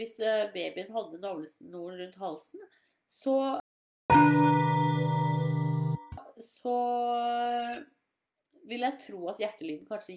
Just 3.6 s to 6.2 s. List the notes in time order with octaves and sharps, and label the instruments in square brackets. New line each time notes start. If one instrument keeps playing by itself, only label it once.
[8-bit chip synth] C3 D#3 [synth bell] D4 B4 [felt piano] A#5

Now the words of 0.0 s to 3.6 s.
hvis babyen hadde navlesnoren rundt halsen, så,